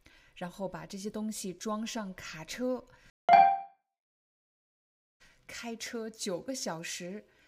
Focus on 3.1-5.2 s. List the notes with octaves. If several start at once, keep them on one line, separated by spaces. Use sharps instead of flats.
F5 G5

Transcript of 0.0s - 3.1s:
然后把这些东西装上卡车，